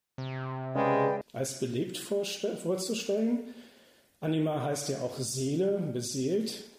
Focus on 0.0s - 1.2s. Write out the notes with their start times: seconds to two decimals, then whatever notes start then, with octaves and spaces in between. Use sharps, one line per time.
0.18 C3
0.75 C#3 G#3 B4 D5 G5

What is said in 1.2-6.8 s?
als belebt vorzustellen. Anima heißt ja auch Seele, beseelt.